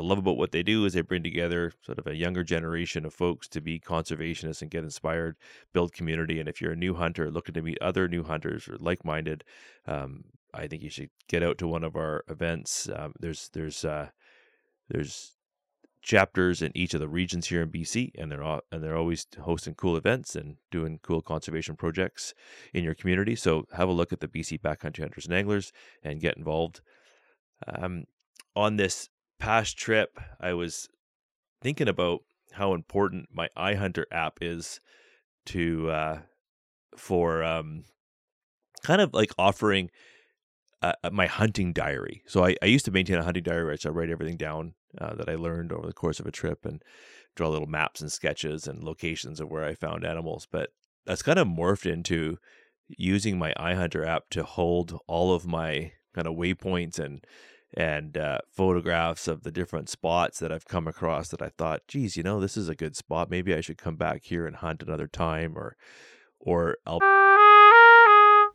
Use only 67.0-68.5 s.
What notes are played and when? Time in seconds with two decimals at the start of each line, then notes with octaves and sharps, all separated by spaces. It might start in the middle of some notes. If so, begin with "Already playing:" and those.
Already playing: G4
67.36 G#4
67.71 A#4
68.06 G#4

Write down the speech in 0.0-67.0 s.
love about what they do is they bring together sort of a younger generation of folks to be conservationists and get inspired, build community. And if you're a new hunter looking to meet other new hunters or like minded, um, I think you should get out to one of our events. Um, there's, there's, uh, there's chapters in each of the regions here in BC, and they're all, and they're always hosting cool events and doing cool conservation projects in your community. So have a look at the BC Backcountry Hunters and Anglers and get involved. Um, on this past trip, I was thinking about how important my iHunter app is to uh, for um, kind of like offering uh, my hunting diary. So I, I, used to maintain a hunting diary, so I write everything down uh, that I learned over the course of a trip and draw little maps and sketches and locations of where I found animals. But that's kind of morphed into using my iHunter app to hold all of my kind of waypoints and and uh, photographs of the different spots that I've come across that I thought, geez, you know, this is a good spot. Maybe I should come back here and hunt another time, or or I'll